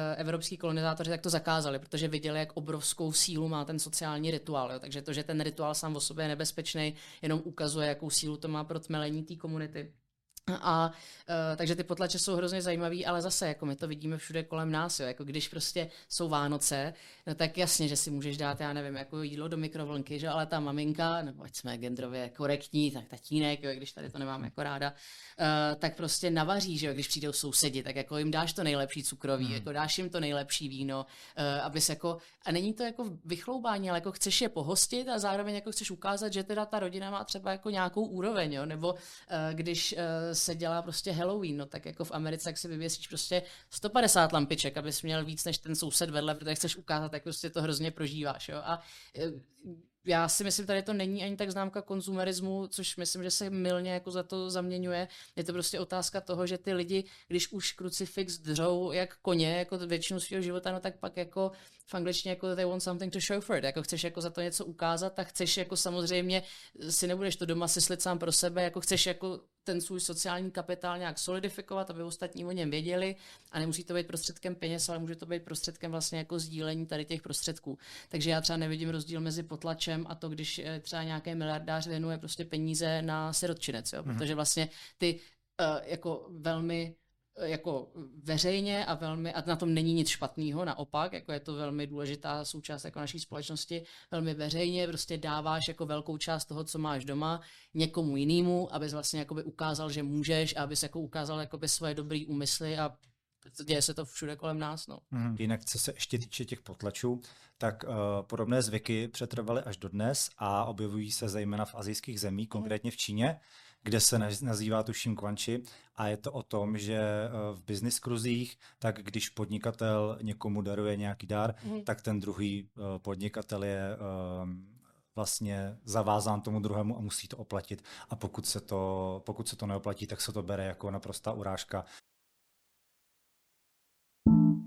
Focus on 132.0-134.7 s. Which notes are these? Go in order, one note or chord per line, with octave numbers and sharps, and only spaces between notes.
E3 A3 D4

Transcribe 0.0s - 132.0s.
evropský kolonizátoři tak to zakázali, protože viděli, jak obrovskou sílu má ten sociální rituál. Jo. Takže to, že ten rituál sám o sobě je nebezpečný, jenom ukazuje, jakou sílu to má pro tmelení té komunity. A uh, takže ty potlače jsou hrozně zajímavý, ale zase jako my to vidíme všude kolem nás, jo. Jako když prostě jsou Vánoce, no tak jasně, že si můžeš dát, já nevím, jako jídlo do mikrovlnky, že ale ta maminka, nebo ať jsme genderově korektní, tak tatínek, jo, když tady to nemám jako ráda, uh, tak prostě navaří, že jo, když přijdou sousedi, tak jako jim dáš to nejlepší cukroví, hmm. jako dáš jim to nejlepší víno, uh, abys jako, a není to jako vychloubání, ale jako chceš je pohostit a zároveň jako chceš ukázat, že teda ta rodina má třeba jako nějakou úroveň, jo, nebo uh, když uh, se dělá prostě Halloween, no tak jako v Americe, jak si vyvěsíš prostě 150 lampiček, abys měl víc než ten soused vedle, protože chceš ukázat, jak prostě to hrozně prožíváš, jo. A e, já si myslím, tady to není ani tak známka konzumerismu, což myslím, že se milně jako za to zaměňuje. Je to prostě otázka toho, že ty lidi, když už krucifix dřou jak koně, jako většinu svého života, no tak pak jako v angličtině jako they want something to show for it, jako chceš jako za to něco ukázat, tak chceš jako samozřejmě si nebudeš to doma syslit sám pro sebe, jako chceš jako ten svůj sociální kapitál nějak solidifikovat, aby ostatní o něm věděli a nemusí to být prostředkem peněz, ale může to být prostředkem vlastně jako sdílení tady těch prostředků. Takže já třeba nevidím rozdíl mezi potlačem a to, když eh, třeba nějaký miliardář věnuje prostě peníze na sirotčinec, jo? Mhm. protože vlastně ty uh, jako velmi jako veřejně a velmi, a na tom není nic špatného, naopak, jako je to velmi důležitá součást jako naší společnosti, velmi veřejně prostě dáváš jako velkou část toho, co máš doma, někomu jinému, abys vlastně jakoby ukázal, že můžeš, abys jako ukázal jakoby svoje dobrý úmysly a děje se to všude kolem nás. No. Mm. Jinak, co se ještě týče těch potlačů, tak uh, podobné zvyky přetrvaly až dodnes a objevují se zejména v azijských zemích, konkrétně v Číně kde se nazývá tuším Kvanči a je to o tom, že eh, v business kruzích, tak když podnikatel někomu daruje nějaký dar, mm. tak ten druhý eh, podnikatel je eh, vlastně zavázán tomu druhému a musí to oplatit. A pokud se to, pokud se to neoplatí, tak se to bere jako naprostá urážka